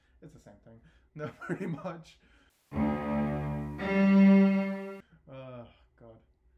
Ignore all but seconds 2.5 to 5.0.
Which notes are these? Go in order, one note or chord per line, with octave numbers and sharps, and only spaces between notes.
D2
G3